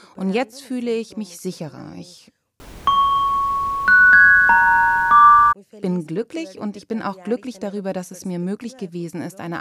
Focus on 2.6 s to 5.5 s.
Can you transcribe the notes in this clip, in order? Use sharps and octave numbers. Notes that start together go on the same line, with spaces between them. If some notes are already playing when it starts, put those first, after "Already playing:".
C#6
F#6
G#6
A#5
D6